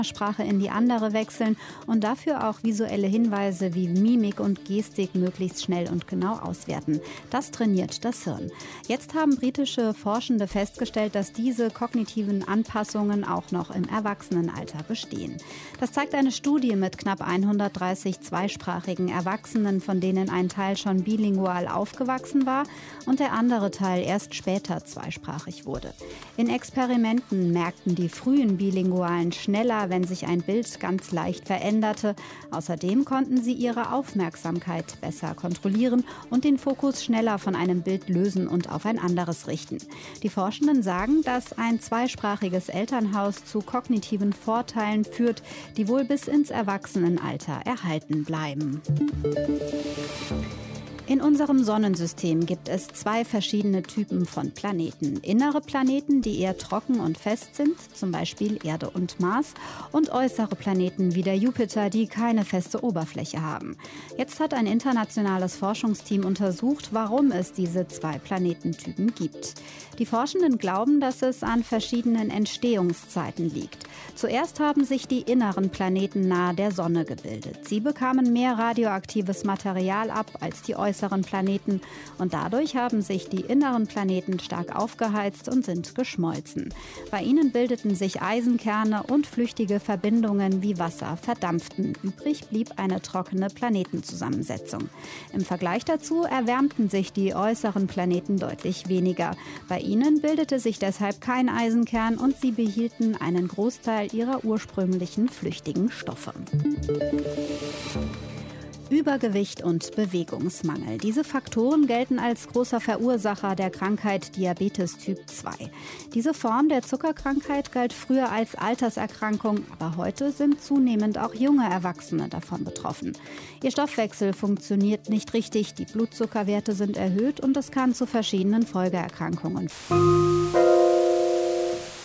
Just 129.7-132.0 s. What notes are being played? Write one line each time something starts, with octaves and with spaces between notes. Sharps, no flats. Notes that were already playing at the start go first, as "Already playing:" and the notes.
G#1 F4 D#6
F4 B4 C5 D#5 F5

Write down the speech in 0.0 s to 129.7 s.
Sprache in die andere wechseln und dafür auch visuelle Hinweise wie Mimik und Gestik möglichst schnell und genau auswerten. Das trainiert das Hirn. Jetzt haben britische Forschende festgestellt, dass diese kognitiven Anpassungen auch noch im Erwachsenenalter bestehen. Das zeigt eine Studie mit knapp 130 zweisprachigen Erwachsenen, von denen ein Teil schon bilingual aufgewachsen war und der andere Teil erst später zweisprachig wurde. In Experimenten merkten die frühen Bilingualen schneller, wenn sich ein Bild ganz leicht veränderte. Außerdem konnten sie ihre Aufmerksamkeit besser kontrollieren und den Fokus schneller von einem Bild lösen und auf ein anderes richten. Die Forschenden sagen, dass ein zweisprachiges Elternhaus zu kognitiven Vorteilen führt, die wohl bis ins Erwachsenenalter erhalten bleiben. In unserem Sonnensystem gibt es zwei verschiedene Typen von Planeten. Innere Planeten, die eher trocken und fest sind, zum Beispiel Erde und Mars, und äußere Planeten wie der Jupiter, die keine feste Oberfläche haben. Jetzt hat ein internationales Forschungsteam untersucht, warum es diese zwei Planetentypen gibt. Die Forschenden glauben, dass es an verschiedenen Entstehungszeiten liegt. Zuerst haben sich die inneren Planeten nahe der Sonne gebildet. Sie bekamen mehr radioaktives Material ab als die äußeren Planeten und dadurch haben sich die inneren Planeten stark aufgeheizt und sind geschmolzen. Bei ihnen bildeten sich Eisenkerne und flüchtige Verbindungen wie Wasser verdampften. Übrig blieb eine trockene Planetenzusammensetzung. Im Vergleich dazu erwärmten sich die äußeren Planeten deutlich weniger. Bei ihnen bildete sich deshalb kein Eisenkern und sie behielten einen Großteil ihrer ursprünglichen flüchtigen Stoffe. Übergewicht und Bewegungsmangel. Diese Faktoren gelten als großer Verursacher der Krankheit Diabetes Typ 2. Diese Form der Zuckerkrankheit galt früher als Alterserkrankung, aber heute sind zunehmend auch junge Erwachsene davon betroffen. Ihr Stoffwechsel funktioniert nicht richtig, die Blutzuckerwerte sind erhöht und es kann zu verschiedenen Folgeerkrankungen